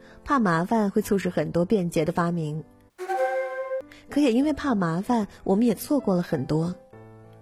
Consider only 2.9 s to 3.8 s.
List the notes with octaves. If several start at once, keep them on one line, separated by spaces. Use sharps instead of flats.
F#4
G5
C5